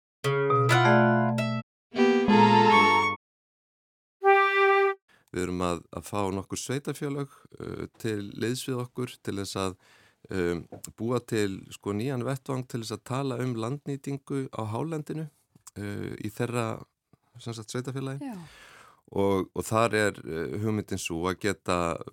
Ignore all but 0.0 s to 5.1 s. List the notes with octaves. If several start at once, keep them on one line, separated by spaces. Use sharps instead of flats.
C#3
B2
E4 F4 F#5
A3 G#4 D5
E5
A#3 B3 G4
A#2 G#3 F4 G#4 A4 A#5
G2 C#6
G4